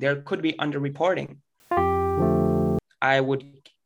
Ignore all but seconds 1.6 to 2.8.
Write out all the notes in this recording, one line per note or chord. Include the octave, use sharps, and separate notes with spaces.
F4
F2 G4
D3 F3 A3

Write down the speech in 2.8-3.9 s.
I would